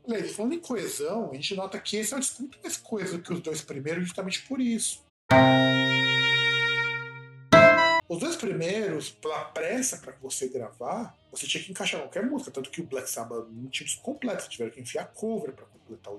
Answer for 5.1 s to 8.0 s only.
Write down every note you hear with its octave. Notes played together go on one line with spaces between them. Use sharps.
C3 A#4
E4 C5
B5